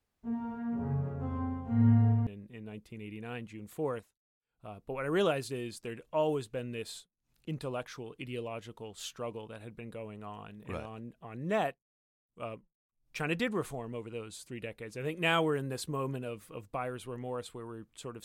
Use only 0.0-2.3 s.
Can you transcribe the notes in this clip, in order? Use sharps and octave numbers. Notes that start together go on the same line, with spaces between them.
A#3
F2 C#3
C4
A2 A#3